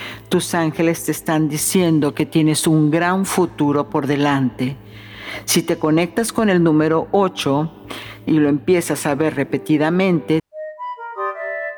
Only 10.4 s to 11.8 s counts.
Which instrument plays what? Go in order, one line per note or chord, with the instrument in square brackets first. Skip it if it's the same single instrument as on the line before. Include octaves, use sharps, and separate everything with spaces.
[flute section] D#5
B5
A#4
G4 D5 C6 D#6
D5 E5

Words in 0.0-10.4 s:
tus ángeles te están diciendo que tienes un gran futuro por delante Si te conectas con el número 8 y lo empiezas a ver repetidamente,